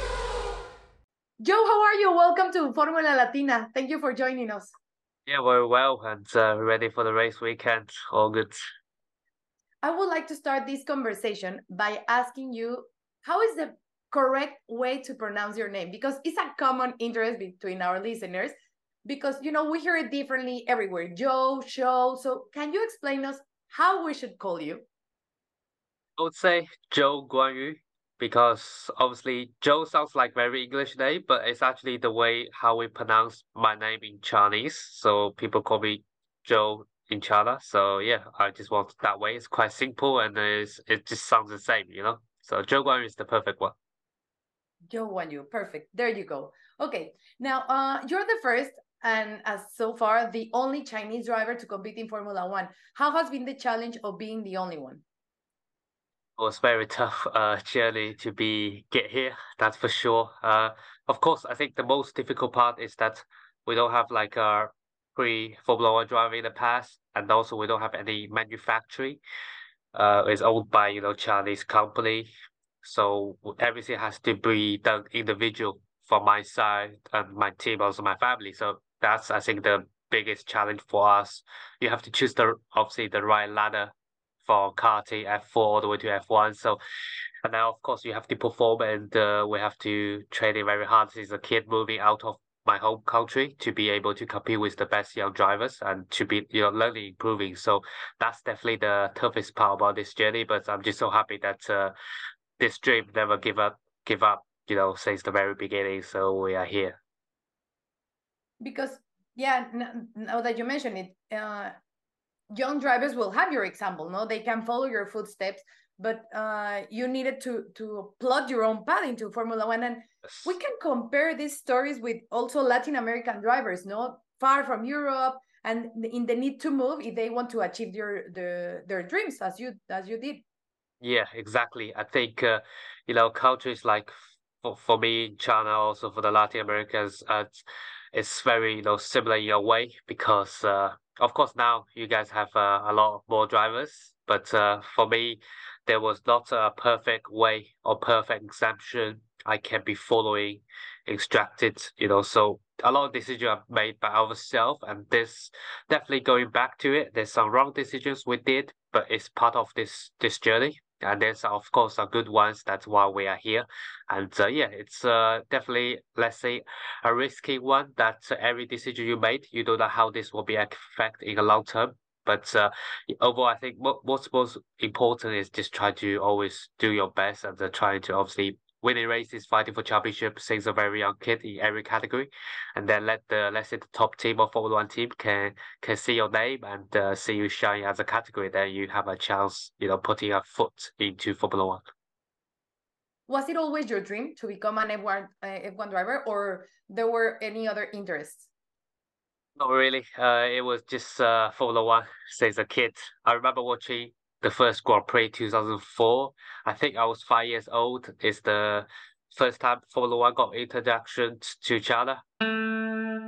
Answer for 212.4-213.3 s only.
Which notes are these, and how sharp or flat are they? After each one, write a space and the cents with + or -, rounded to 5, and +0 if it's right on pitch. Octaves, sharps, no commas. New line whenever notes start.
A3 +10